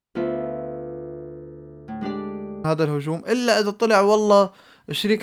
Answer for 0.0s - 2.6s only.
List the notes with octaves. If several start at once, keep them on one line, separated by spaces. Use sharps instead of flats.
D2 B3 F4 E5
A2
G#3 D4 G4 D5